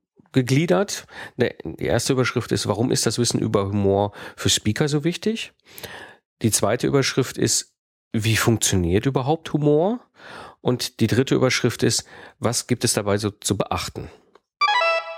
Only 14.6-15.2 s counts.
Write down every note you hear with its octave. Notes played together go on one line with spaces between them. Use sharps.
D6
G#5
B5
E5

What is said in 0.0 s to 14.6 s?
gegliedert. Der, die erste Überschrift ist, warum ist das Wissen über Humor für Speaker so wichtig? Die zweite Überschrift ist, wie funktioniert überhaupt Humor? Und die dritte Überschrift ist, was gibt es dabei so zu beachten?